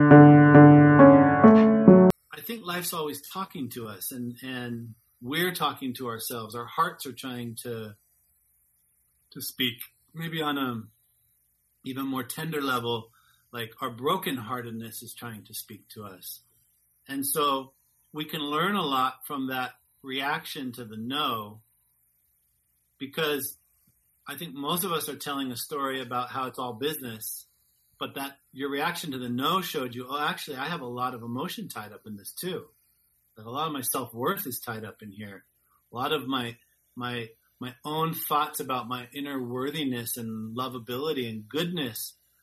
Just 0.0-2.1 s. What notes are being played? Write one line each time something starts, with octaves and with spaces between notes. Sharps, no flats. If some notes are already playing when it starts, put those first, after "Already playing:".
Already playing: D3
D3
D3
C#4
A3
F#3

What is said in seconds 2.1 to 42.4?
I think life's always talking to us, and and we're talking to ourselves. Our hearts are trying to to speak, maybe on a even more tender level, like our brokenheartedness is trying to speak to us. And so we can learn a lot from that reaction to the no because I think most of us are telling a story about how it's all business, but that your reaction to the no showed you, oh, actually, I have a lot of emotion tied up in this too. Like a lot of my self worth is tied up in here. A lot of my my my own thoughts about my inner worthiness and lovability and goodness